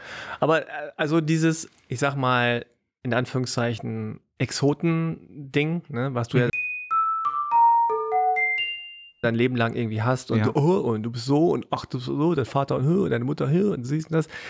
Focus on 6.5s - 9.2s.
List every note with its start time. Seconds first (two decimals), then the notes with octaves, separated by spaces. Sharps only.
6.53 D#7
6.91 E6
7.25 D6
7.51 A#5
7.90 A4
8.12 F#5
8.36 C7
8.58 F7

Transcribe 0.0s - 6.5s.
Aber äh, also dieses, ich sag mal, in Anführungszeichen Exoten-Ding, ne, was du ja Mhm.